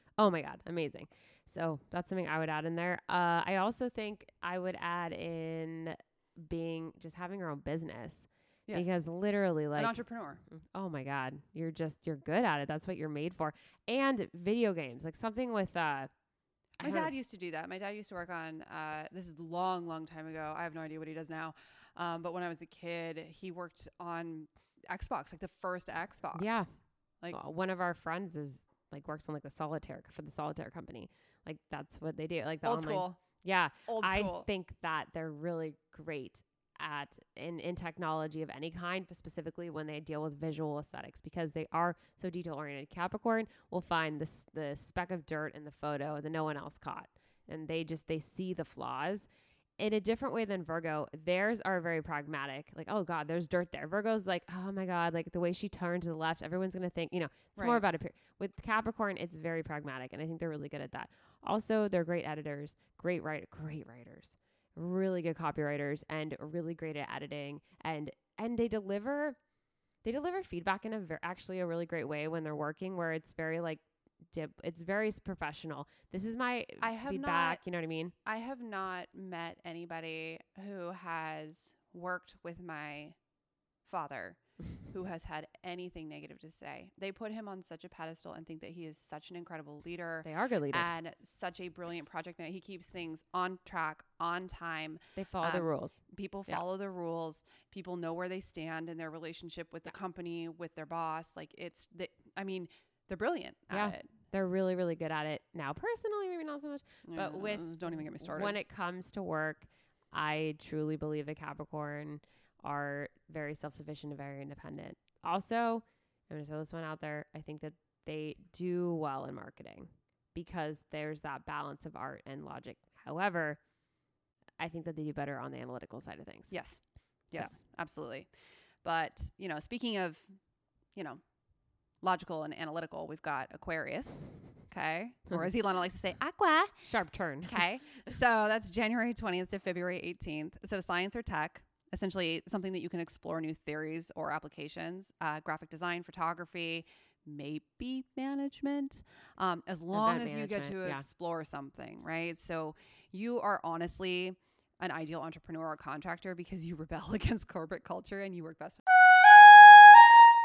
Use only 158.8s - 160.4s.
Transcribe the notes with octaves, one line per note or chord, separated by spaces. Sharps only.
F#5
G#5
A#5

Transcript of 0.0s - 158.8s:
Oh my God, amazing. So that's something I would add in there. Uh, I also think I would add in being just having your own business Yes. because literally, like, an entrepreneur. oh my God, you're just, you're good at it. That's what you're made for. And video games, like something with, uh, I My don't- dad used to do that. My dad used to work on. Uh, this is a long, long time ago. I have no idea what he does now. Um, but when I was a kid, he worked on Xbox, like the first Xbox. Yeah. Like uh, one of our friends is like works on like the solitaire for the solitaire company. Like that's what they do. Like the old online school. Yeah. Old I school. think that they're really great at in, in technology of any kind, but specifically when they deal with visual aesthetics because they are so detail oriented. Capricorn will find this the speck of dirt in the photo that no one else caught. And they just they see the flaws in a different way than Virgo. Theirs are very pragmatic. Like, oh God, there's dirt there. Virgo's like, oh my God, like the way she turned to the left, everyone's gonna think, you know, it's more Right. about appear. With Capricorn, it's very pragmatic, and I think they're really good at that. Also, they're great editors, great write, great writers, really good copywriters, and really great at editing, and and they deliver, they deliver feedback in a ver- actually a really great way when they're working, where it's very like. Dip, it's very professional. This is my I have feedback. not- you know what I mean? I have not met anybody who has worked with my father who has had anything negative to say. They put him on such a pedestal and think that he is such an incredible leader They are good leaders. and such a brilliant project manager. He keeps things on track, on time. they follow the um, rules. People Yeah. follow the rules. People know where they stand in their relationship with the company, with their boss. Like it's the I mean, they're brilliant at it. They're really, really good at it. Now, personally, maybe not so much, but Yeah, with don't even get me started. when it comes to work, I truly believe that Capricorn are very self sufficient and very independent. Also, I'm going to throw this one out there. I think that they do well in marketing because there's that balance of art and logic. However, I think that they do better on the analytical side of things. Yes. So. Yes, absolutely. But, you know, speaking of, you know, logical and analytical, we've got Aquarius. Okay. Or as Ilana likes to say, Aqua. Sharp turn. Okay. so that's January 20th to February 18th. So science or tech, essentially something that you can explore new theories or applications, uh, graphic design, photography, maybe management, um, as long as you get to yeah. explore something, right? So you are honestly an ideal entrepreneur or contractor because you rebel against corporate culture and you work best